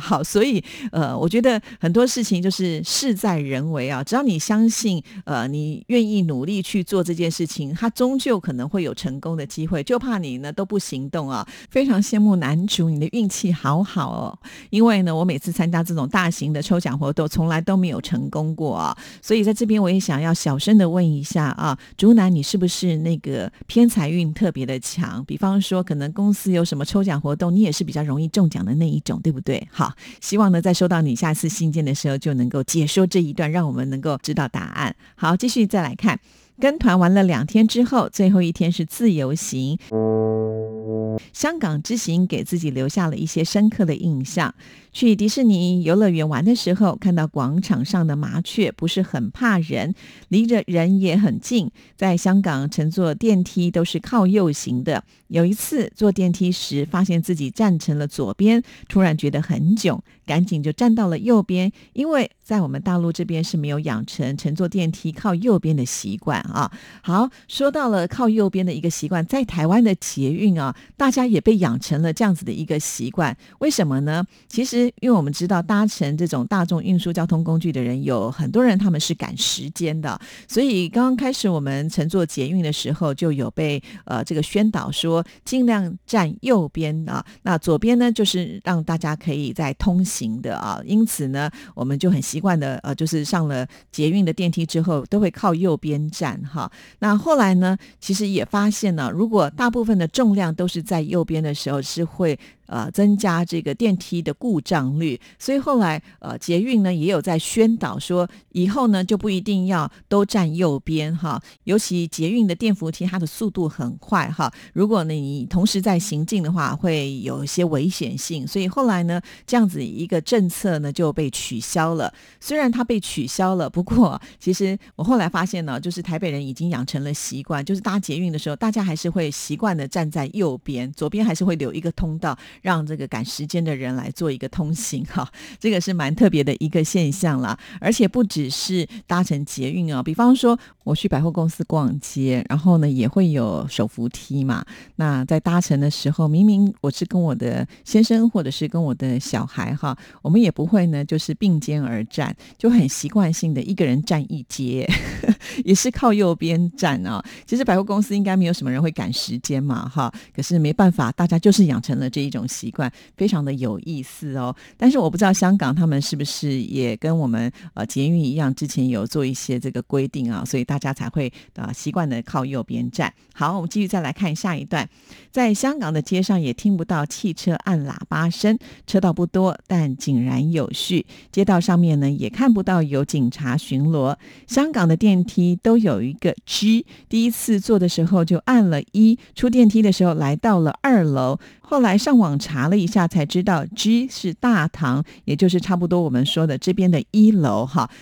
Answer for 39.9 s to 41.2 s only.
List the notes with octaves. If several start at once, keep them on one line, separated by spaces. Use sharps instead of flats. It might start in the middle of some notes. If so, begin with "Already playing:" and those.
Already playing: A2
A2